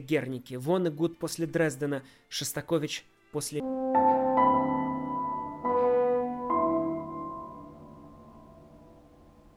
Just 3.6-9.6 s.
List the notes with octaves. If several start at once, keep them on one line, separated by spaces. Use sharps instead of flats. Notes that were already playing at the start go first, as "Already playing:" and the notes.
Already playing: C4
A5
B5
B3 B5
E4 C6